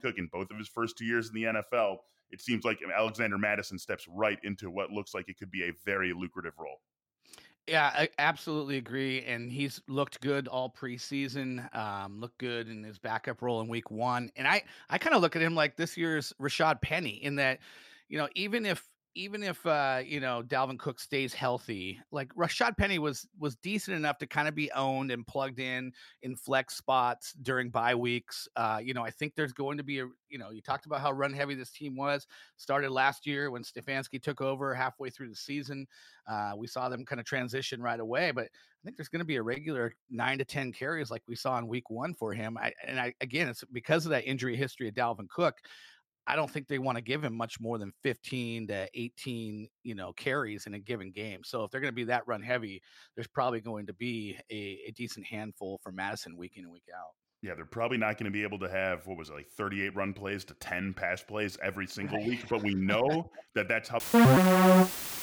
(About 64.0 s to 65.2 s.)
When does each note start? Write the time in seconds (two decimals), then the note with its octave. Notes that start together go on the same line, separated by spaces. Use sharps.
64.14 A#3
64.25 C3
64.37 F#3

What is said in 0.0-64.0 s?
Cook in both of his first two years in the NFL, it seems like Alexander Mattison steps right into what looks like it could be a very lucrative role. Yeah, I absolutely agree. And he's looked good all preseason. Um, looked good in his backup role in week one. And I, I kind of look at him like this year's Rashaad Penny in that you know, even if even if uh, you know Dalvin Cook stays healthy, like Rashaad Penny was was decent enough to kind of be owned and plugged in in flex spots during bye weeks. Uh, you know, I think there's going to be a you know you talked about how run heavy this team was. Started last year when Stefanski took over halfway through the season. Uh, we saw them kind of transition right away, but I think there's going to be a regular nine to ten carries like we saw in week one for him. I, and I again, it's because of that injury history of Dalvin Cook. I don't think they want to give him much more than 15 to 18, you know, carries in a given game. So if they're going to be that run heavy, there's probably going to be a, a decent handful for Mattison week in and week out. Yeah, they're probably not going to be able to have what was it, like 38 run plays to 10 pass plays every single week, but we know that that's how